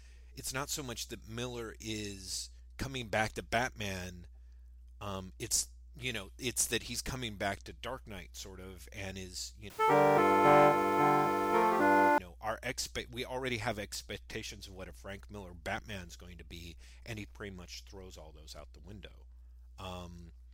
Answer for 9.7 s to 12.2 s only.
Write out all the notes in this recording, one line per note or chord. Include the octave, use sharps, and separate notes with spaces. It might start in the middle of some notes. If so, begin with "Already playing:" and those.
A4
D3 G3 G4 A#4
G2 F4 A4
D3 G3
G2
D3 G3
G2
F3 A3 A#4
A4
G4
G2 D4 F4